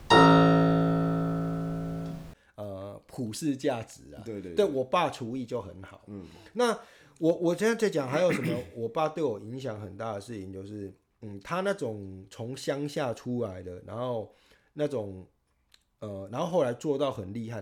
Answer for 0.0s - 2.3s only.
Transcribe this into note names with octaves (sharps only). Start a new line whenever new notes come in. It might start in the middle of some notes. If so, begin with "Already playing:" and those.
A1 A#5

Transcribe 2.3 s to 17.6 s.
呃普世价值啊。对对。对我爸厨艺就很好。嗯。那我我现在在讲还有什么？我爸对我影响很大的事情就是，嗯，他那种从乡下出来的，然后那种。呃，然后后来做到很厉害。